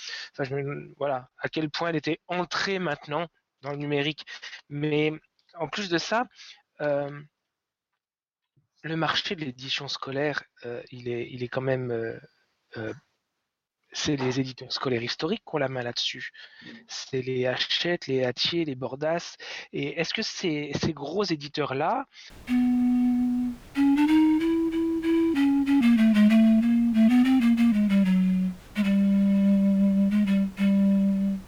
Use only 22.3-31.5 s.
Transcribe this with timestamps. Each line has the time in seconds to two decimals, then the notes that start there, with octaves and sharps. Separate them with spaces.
22.48 B3
23.76 C#4
23.97 D4
24.07 D#4
24.40 E4
24.72 E4
25.02 E4
25.35 C#4
25.66 C#4
25.82 A#3
25.97 A3
26.14 G#3
26.30 A3
26.62 A#3
26.94 A3
27.10 B3
27.25 C4
27.41 A#3
27.57 A#3
27.73 G#3
27.89 G3
28.05 F#3
28.76 G#3
28.84 G3
30.11 G#3
30.26 G3
30.58 G3